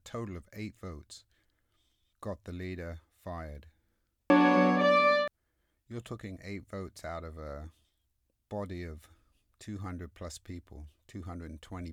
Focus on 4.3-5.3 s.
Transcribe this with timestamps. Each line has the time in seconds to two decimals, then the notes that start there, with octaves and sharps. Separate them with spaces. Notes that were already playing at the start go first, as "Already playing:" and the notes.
Already playing: F#3 B3 D4 C#5
4.81 D5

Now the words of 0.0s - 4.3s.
total of eight votes got the leader fired.